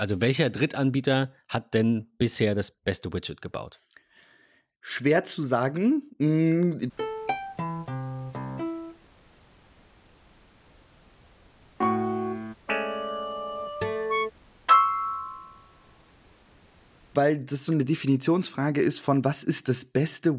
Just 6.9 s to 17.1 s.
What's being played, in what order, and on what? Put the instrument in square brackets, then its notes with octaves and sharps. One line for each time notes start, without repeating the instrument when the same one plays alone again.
[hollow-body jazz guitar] A4
G5
E3
C3
C2
E4
[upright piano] A2 C#6 [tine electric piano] F#4
[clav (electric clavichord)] G#3 A3 C#4 [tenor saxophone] D5
[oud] A3
[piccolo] C#6
[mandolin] C6 C#6 E6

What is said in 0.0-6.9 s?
Also welcher Drittanbieter hat denn bisher das beste Widget gebaut? Schwer zu sagen, mm,